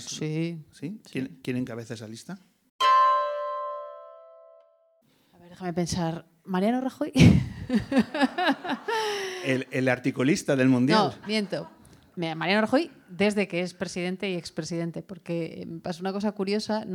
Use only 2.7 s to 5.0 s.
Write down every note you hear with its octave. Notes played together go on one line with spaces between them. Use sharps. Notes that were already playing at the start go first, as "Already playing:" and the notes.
C5 D5 E5 C6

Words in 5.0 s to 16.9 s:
A ver, déjame pensar. ¿Mariano Rajoy? El, el articulista del Mundial. No, miento. Mariano Rajoy desde que es presidente y expresidente, porque me pasó una cosa curiosa.